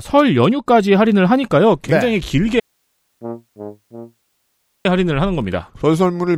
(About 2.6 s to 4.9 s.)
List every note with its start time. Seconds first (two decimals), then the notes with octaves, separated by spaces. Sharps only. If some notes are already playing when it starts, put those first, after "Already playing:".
3.22 A#2
3.58 G#2
3.92 A#2